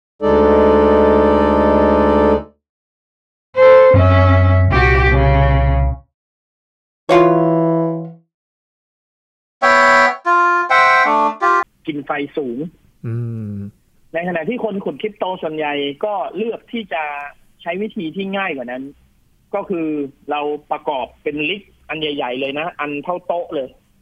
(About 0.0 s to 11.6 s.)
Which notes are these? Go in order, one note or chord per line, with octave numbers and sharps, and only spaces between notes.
D2 G#3 D#4 A4 D5
A4 C5
F#2 C4 C#4 E5
C2 A#2 F#4 G4
C#3
E3 F4 F#4 C#5
B3 C#5 E5 G5
F4
C5 E5 F#5 G5
A3 D4
F4 G4